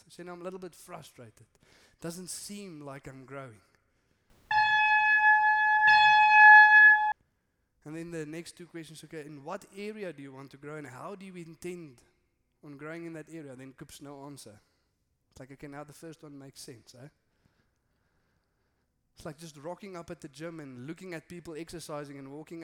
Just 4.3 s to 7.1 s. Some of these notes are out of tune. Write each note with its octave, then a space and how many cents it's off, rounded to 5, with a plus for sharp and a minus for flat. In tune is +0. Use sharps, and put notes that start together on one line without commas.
G#5 +45
G#5 +40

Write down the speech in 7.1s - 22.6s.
And then the next two questions, okay, in what area do you want to grow and how do you intend on growing in that area? Then Coops no answer. It's like, okay, now the first one makes sense, eh? It's like just rocking up at the gym and looking at people exercising and walking